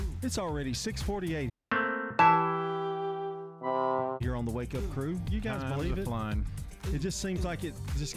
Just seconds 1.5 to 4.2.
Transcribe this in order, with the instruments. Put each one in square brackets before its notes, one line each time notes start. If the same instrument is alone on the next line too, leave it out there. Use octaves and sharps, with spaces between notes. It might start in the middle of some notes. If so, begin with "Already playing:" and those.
[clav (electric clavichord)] A3 A#3 C4
[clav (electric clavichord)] E3 E4 E5 [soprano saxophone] G4 [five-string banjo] A5
[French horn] C3 [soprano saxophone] B5